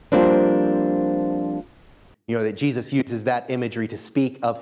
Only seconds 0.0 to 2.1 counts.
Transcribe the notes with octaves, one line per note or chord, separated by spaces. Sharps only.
F3 G3 A#3 C4 D4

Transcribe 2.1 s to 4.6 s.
You know, that Jesus uses that imagery to speak of